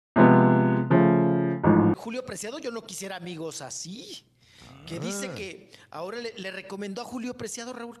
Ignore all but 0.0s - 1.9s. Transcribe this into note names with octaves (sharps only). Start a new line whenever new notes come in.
C3 F3 G#3 B3
C#3 F3 A3
A1 G#2 F3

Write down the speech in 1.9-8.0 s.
Julio Preciado. Yo no quisiera amigos así. Que dice Ah. que ahora le, le recomendó a Julio Preciado, Raúl,